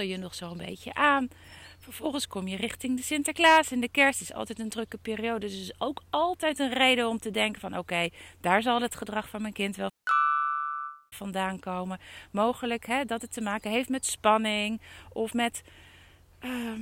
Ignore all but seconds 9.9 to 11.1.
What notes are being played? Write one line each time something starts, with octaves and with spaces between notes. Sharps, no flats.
D6 E6 F#6